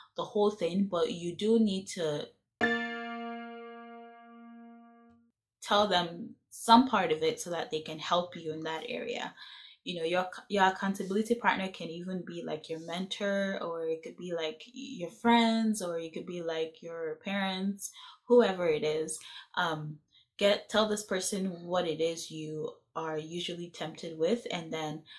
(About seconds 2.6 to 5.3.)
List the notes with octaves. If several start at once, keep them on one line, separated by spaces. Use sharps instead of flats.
A#3 A6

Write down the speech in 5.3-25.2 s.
tell them some part of it so that they can help you in that area you know your your accountability partner can even be like your mentor or it could be like your friends or it could be like your parents whoever it is. Um get tell this person what it is you are usually tempted with and then